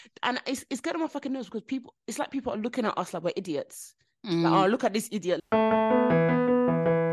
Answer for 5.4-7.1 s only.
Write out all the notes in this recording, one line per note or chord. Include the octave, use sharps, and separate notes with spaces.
A3
A3
B3
E3
B3
B3
E3
E3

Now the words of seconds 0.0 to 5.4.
and it's it's getting on my fucking nerves because people. It's like people are looking at us like we're idiots. Mm. Like, oh, look at this idiot!